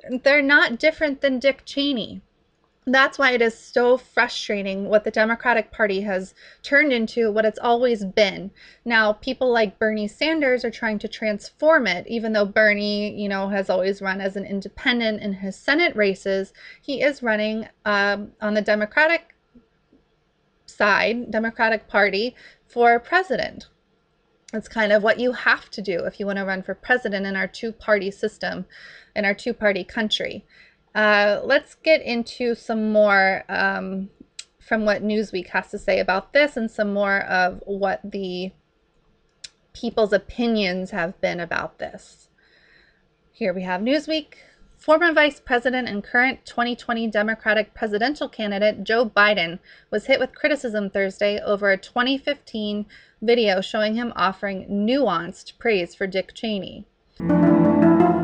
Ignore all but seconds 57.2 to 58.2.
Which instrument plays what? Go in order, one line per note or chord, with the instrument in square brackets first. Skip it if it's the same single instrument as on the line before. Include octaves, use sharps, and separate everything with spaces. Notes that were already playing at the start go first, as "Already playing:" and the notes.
Already playing: [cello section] F2 E3 A3
[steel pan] D4
E4
D4
D4
E4
F4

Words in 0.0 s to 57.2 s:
They're not different than Dick Cheney that's why it is so frustrating what the Democratic Party has turned into what it's always been. Now, people like Bernie Sanders are trying to transform it, even though Bernie, you know, has always run as an independent in his Senate races. He is running um, on the Democratic side, Democratic Party, for president. It's kind of what you have to do if you want to run for president in our two party system, in our two party country. Uh, let's get into some more um, from what Newsweek has to say about this and some more of what the people's opinions have been about this. Here we have Newsweek. Former Vice President and current 2020 Democratic presidential candidate Joe Biden was hit with criticism Thursday over a 2015 video showing him offering nuanced praise for Dick Cheney.